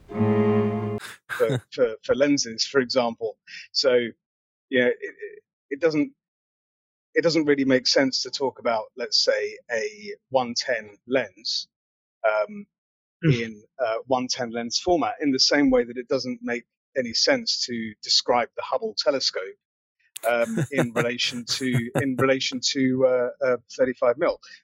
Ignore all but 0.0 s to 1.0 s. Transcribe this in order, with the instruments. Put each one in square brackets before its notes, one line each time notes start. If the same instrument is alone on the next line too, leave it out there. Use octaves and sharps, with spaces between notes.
[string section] A2 [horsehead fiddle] G#3 F4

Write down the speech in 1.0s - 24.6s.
for for for lenses, for example. So, you know, it, it, doesn't it doesn't really make sense to talk about, let's say, a 110 lens um, in uh, 110 lens format, in the same way that it doesn't make any sense to describe the Hubble telescope um, in relation to in relation to uh, uh, 35 mil.